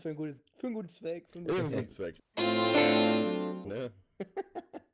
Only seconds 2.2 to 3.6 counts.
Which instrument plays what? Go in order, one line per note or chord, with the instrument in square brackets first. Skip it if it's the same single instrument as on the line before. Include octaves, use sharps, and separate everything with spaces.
[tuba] A2 [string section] A3 C4 F4
[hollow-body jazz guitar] D4 A4
[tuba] F#3